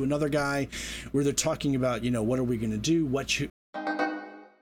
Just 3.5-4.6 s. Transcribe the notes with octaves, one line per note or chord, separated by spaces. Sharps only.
G#3 C4 D#4
D#4
D#4 F#4